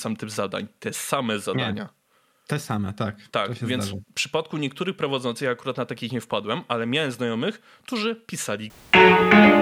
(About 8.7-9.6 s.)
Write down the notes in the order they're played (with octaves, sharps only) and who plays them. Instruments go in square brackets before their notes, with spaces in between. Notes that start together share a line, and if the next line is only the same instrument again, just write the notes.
[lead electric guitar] F#3 [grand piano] A4
[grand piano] G#4
G#4
[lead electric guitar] G#3 [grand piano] F4
[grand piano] D4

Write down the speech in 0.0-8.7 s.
sam typ zadań, te same zadania. Nie. Te same, tak. Tak, więc zdarzy. w przypadku niektórych prowadzących, ja akurat na takich nie wpadłem, ale miałem znajomych, którzy pisali